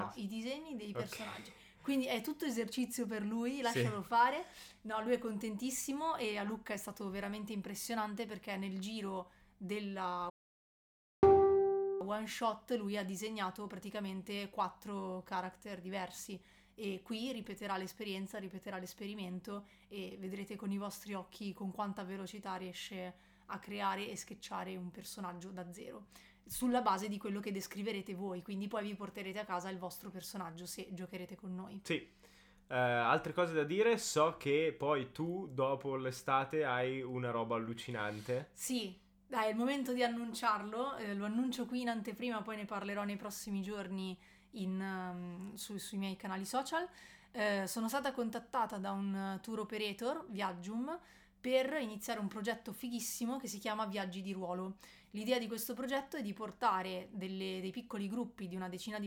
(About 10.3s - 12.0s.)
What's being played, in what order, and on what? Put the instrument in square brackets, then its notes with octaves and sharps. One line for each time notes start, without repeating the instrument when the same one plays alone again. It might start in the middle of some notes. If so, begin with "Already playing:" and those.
[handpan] G4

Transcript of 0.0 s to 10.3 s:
no, no, i disegni dei Ok. personaggi. Quindi è tutto esercizio per lui, lascialo fare. No, lui è contentissimo e a Lucca è stato veramente impressionante perché nel giro della